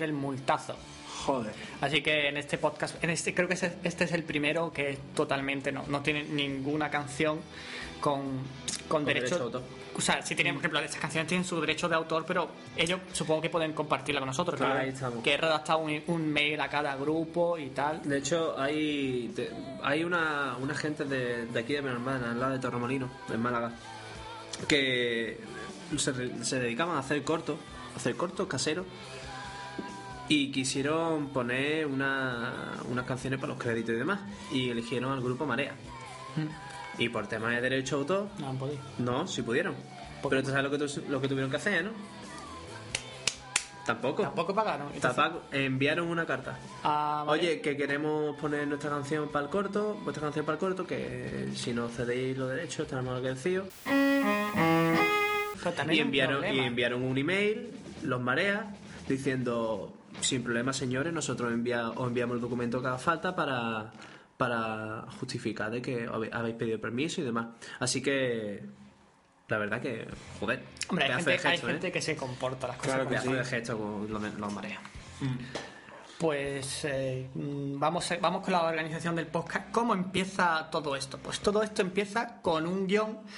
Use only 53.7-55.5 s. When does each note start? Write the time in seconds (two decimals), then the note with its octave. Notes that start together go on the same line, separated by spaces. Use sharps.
53.86 C#4
54.24 G#3
54.56 E3
54.95 G#4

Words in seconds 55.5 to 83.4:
Pero también Y enviaron, y enviaron un email, los mareas, diciendo, sin problema señores, nosotros envia- os enviamos el documento que haga falta para, para justificar de que habéis pedido permiso y demás. Así que, la verdad que, joder, Hombre, hay gente, hay gesto, ¿eh? gente que se comporta las cosas Claro que sí. de gesto con los, los mareas. Pues eh, vamos, a- vamos con la organización del podcast. ¿Cómo empieza todo esto? Pues todo esto empieza con un guion